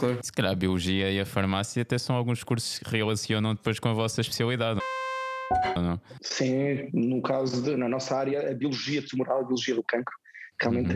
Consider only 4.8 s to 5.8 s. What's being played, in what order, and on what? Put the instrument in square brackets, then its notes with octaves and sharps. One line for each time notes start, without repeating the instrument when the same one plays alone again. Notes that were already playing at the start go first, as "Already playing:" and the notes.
Already playing: [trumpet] C5
[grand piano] F#5